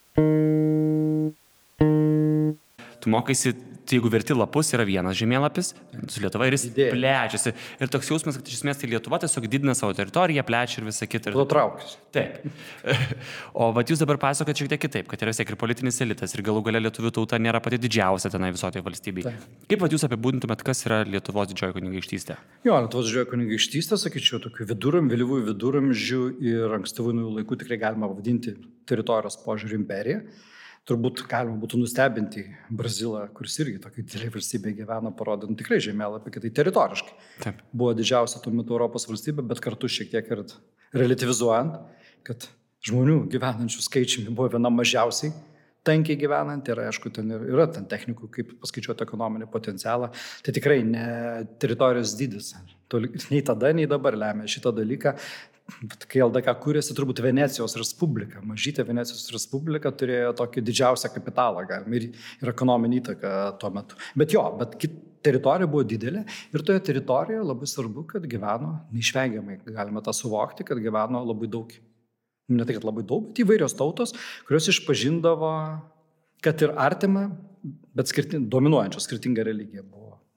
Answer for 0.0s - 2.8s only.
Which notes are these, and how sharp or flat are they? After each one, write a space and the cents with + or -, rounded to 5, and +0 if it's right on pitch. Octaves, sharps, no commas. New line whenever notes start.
D#3 -10
D#3 -25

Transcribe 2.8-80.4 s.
tu mokaiesi tai jeigu verti lapus yra vienas žemėlapis su Lietuva ir jis Idėja. plečiasi. Ir toks jausmas, kad iš esmės tai Lietuva tiesiog didina savo teritoriją, plečia ir visą kitą. Ir traukis. Taip. o vat jūs dabar pasakojate šiek tiek kitaip, kad yra vis tiek ir politinis elitas ir galų galia lietuvių tauta nėra pati didžiausia tenai visoje valstybėje. Taip. Kaip vat jūs apibūdintumėt, kas yra Lietuvos didžioji kunigaikštystė? Jo, Lietuvos didžioji kunigaikštystė, sakyčiau, tokių viduram, vėlyvųjų viduramžių ir ankstyvųjų laikų tikrai galima vadinti teritorijos požiūrį imperiją turbūt galima būtų nustebinti Brazilą, kuris irgi tokia didelė valstybė gyvena, parodant tikrai žemėlapį, kad tai teritoriškai. Taip. Buvo didžiausia tuo metu Europos valstybė, bet kartu šiek tiek ir relativizuojant, kad žmonių gyvenančių skaičiumi buvo viena mažiausiai tankiai gyvenant ir aišku, ten yra ten technikų, kaip paskaičiuoti ekonominį potencialą. Tai tikrai ne teritorijos dydis. Nei tada, nei dabar lemia šitą dalyką kai LDK kūrėsi, turbūt Venecijos Respublika, mažytė Venecijos Respublika turėjo tokį didžiausią kapitalą, galim, ir, ir ekonominį įtaką tuo metu. Bet jo, bet kit, teritorija buvo didelė ir toje teritorijoje labai svarbu, kad gyveno, neišvengiamai galime tą suvokti, kad gyveno labai daug, ne tai kad labai daug, bet įvairios tautos, kurios išpažindavo, kad ir artima, bet skirtin, dominuojančios skirtinga religija buvo